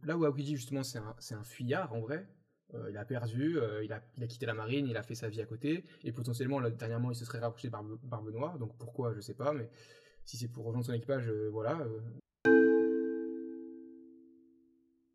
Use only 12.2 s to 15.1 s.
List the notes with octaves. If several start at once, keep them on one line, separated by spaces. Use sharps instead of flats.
C4 E4 A4 G#5 G6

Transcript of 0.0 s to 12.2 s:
Là où Aokiji justement c'est un fuyard en vrai. Euh, il a perdu, euh, il, a, quitté la marine, il a fait sa vie à côté, et potentiellement, dernièrement, il se serait rapproché de Barbe, Noire, donc pourquoi, je sais pas, mais si c'est pour rejoindre son équipage, euh, voilà,